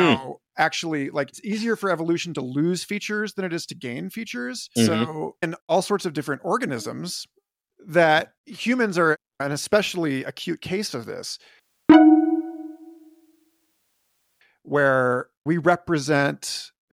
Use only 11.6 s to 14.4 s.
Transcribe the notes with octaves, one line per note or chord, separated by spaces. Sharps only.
D#4 E4 F#5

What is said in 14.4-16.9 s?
where we represent